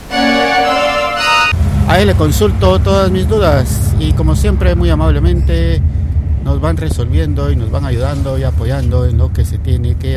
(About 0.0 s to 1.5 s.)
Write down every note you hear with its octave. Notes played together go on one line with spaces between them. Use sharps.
A#3 C#4 C#5 D5 F#5
D5 F5 C6 E6
A#5 D#6 E6 F#6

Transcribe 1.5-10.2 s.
a él le consulto todas mis dudas y como siempre muy amablemente nos van resolviendo y nos van ayudando y apoyando en lo que se tiene que